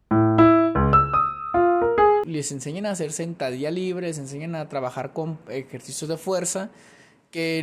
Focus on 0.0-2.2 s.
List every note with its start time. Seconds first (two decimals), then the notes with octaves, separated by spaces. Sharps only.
0.11 A2
0.38 E4
0.75 C#2
0.93 E6
1.14 D#6
1.54 F4
1.82 A#4
1.98 G#4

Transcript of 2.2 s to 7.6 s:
les enseñan a hacer sentadilla libre, les enseñan a trabajar con ejercicios de fuerza, que